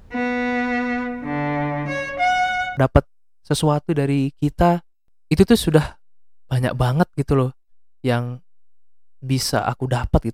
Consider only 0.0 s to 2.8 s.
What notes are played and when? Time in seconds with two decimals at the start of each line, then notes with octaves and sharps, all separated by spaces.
0.13 B3
1.24 D3
1.87 C#5
2.19 F#5